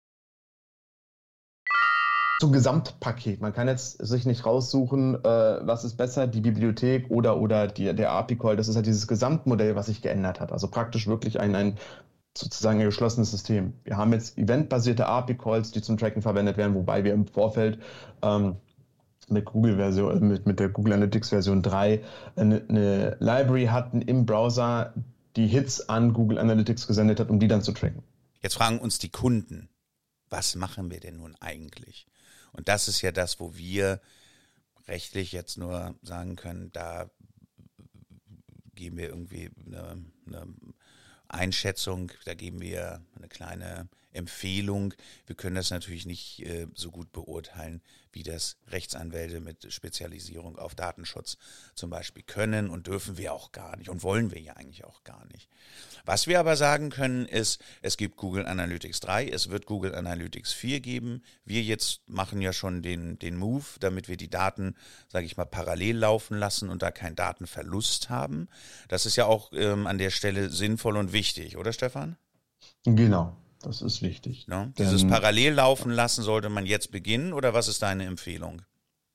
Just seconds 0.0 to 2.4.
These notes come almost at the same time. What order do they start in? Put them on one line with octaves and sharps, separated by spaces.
B6 D6 F6 A#6 D#6